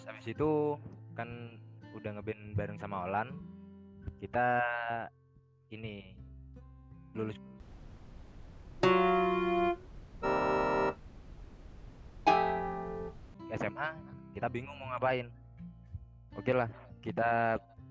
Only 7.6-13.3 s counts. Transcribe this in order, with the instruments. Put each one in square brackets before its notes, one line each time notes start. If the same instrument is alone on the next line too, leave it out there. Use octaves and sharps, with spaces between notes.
[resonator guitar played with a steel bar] F#3 [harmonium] F4
[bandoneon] D#2 C3 G3 A#4 E6
[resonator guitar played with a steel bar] F2 A3 G4 E5 G5 G#5